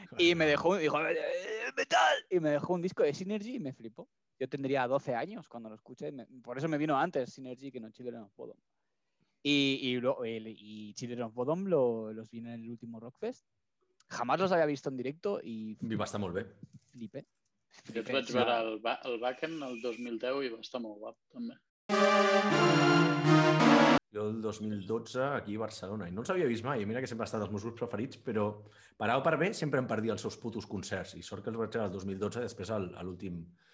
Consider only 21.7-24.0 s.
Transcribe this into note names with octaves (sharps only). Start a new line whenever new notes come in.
G#3 G4 D5
D3 E3 F4 F6
D#3 D#4 F4
D#3 A#3 B3 C#4 D4 E4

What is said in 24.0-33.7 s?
Jo el 2012 aquí a Barcelona, i no els havia vist mai, i mira que sempre ha estat dels meus grups preferits, però per A o per B sempre em perdia els seus putos concerts, i sort que els vaig veure el 2012 després al- a l'últim